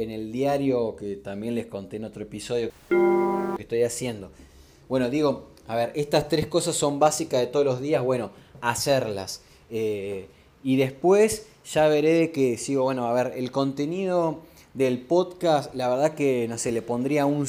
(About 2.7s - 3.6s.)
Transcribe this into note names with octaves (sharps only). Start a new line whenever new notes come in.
E2 B2 G3 F4